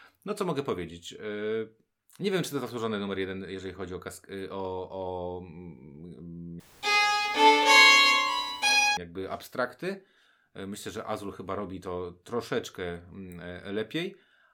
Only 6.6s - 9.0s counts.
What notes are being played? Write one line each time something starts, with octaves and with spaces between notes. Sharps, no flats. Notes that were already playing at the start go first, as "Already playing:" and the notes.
G#4
D4 A4
C#5 C6
B5
G#5